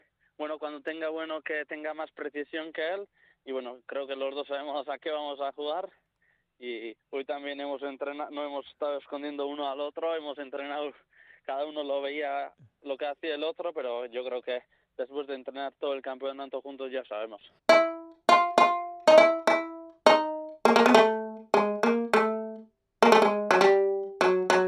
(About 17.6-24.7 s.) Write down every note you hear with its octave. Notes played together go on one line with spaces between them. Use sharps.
E4
F4
F4
D#4
E4
E4
D#4
A#3
A#3
B3
A3
G#3
A#3
A3
A#3
A3
G#3
F#3
G3
F#3
F#3